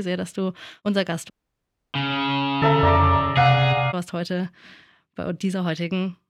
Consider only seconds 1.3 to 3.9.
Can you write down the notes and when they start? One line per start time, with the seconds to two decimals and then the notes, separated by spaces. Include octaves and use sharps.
1.95 C#3
2.62 D3 A4 E5 A#5
2.83 F2 D5 A#5 D6
3.37 C3 G#4 F5 F#5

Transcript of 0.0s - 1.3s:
sehr, dass du unser Gast